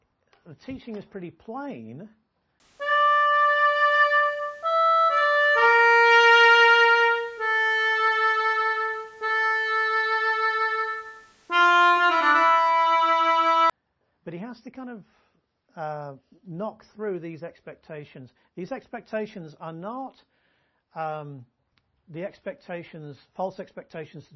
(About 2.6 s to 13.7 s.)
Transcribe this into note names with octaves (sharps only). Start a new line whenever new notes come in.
D5
E5
D5
A#4
A4
A4
F4
F4
E4
D4
E4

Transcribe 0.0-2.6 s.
the teaching is pretty plain,